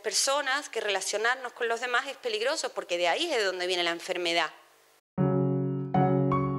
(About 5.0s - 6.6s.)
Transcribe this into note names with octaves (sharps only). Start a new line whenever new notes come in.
C#3 F#3
C#3 F#3 F#5
C#6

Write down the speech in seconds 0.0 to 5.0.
personas, que relacionarnos con los demás es peligroso, porque de ahí es de donde viene la enfermedad.